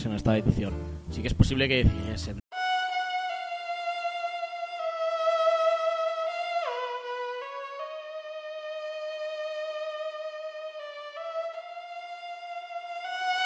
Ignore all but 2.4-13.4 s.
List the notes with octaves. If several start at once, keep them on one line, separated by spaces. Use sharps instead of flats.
F#5
F#5
F5
E5
F5
B4
B4
C#5
D#5
D5
E5
F5
F#5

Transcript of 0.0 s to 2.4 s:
en esta edición. Sí que es posible que dijesen